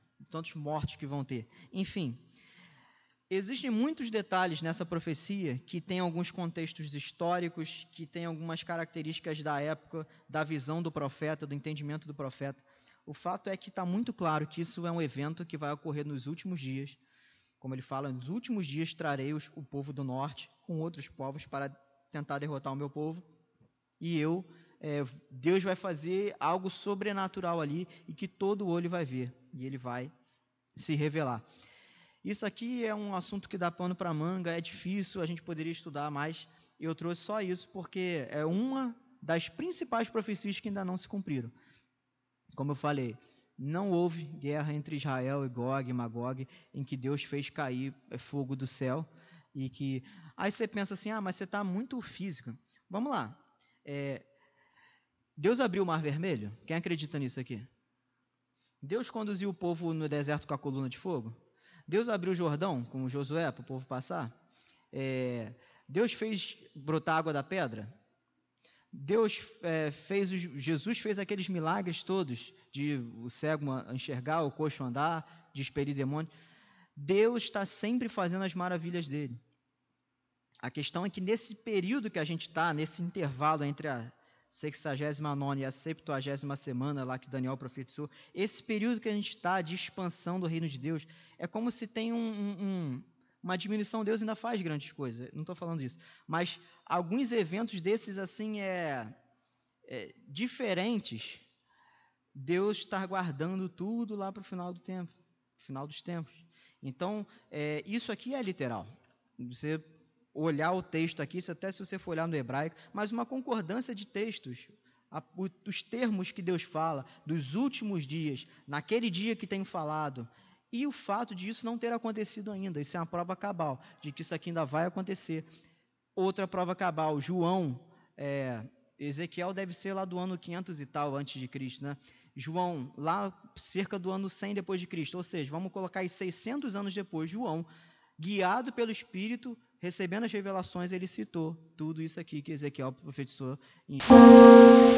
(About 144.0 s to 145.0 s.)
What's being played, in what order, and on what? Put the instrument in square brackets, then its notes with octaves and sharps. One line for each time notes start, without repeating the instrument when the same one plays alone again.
[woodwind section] A#3 [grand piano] C4